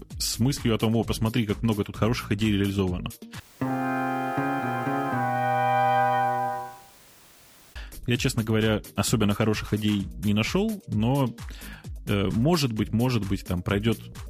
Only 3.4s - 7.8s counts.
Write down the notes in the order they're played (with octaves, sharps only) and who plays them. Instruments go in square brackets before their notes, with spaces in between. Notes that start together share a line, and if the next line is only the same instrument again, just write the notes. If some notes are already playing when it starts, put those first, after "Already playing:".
[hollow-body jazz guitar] C3 [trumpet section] F4 G#4 C5 E5 G5
[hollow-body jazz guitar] C#3
B2
C#3
[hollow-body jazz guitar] B2 [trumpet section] F#4 B4 D#5 G5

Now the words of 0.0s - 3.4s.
с мыслью о том, о, посмотри, как много тут хороших идей реализовано.